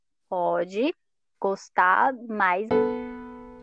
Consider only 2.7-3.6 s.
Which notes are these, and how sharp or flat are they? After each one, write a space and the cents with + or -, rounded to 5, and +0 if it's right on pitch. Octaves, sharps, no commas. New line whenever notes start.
B3 +0 A4 +0